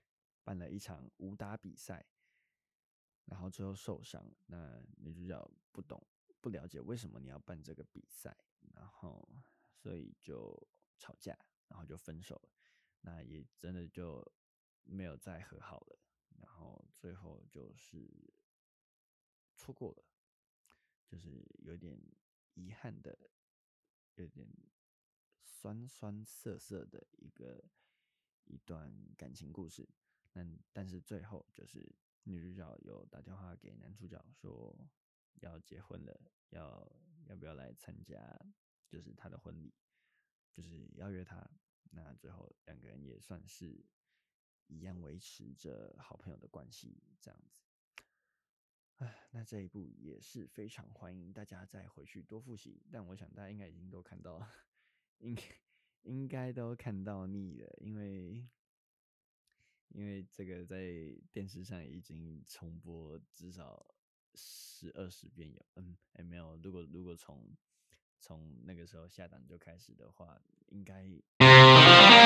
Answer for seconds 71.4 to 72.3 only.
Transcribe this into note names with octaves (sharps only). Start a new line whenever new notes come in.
C3
D#3
F3
G3
A#3